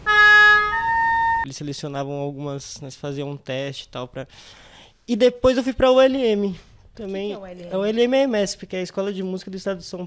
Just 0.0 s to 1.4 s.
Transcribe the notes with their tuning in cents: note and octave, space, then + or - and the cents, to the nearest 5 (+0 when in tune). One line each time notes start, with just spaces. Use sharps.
G#4 +15
A#5 -35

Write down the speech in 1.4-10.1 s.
eles selecionavam algumas, nós faziam um teste e tal. Pra... E depois eu fui pra ULM. Também, que é ULM? a ULM é a EMESP, que é a Escola de Música do Estado de São